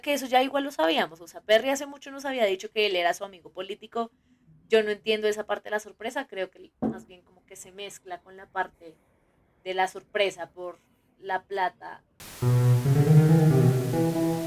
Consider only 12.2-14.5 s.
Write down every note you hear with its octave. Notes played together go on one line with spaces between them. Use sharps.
B2
C#3
D3
D#3
D#3
E3
D#3
C3
B2
E3
E3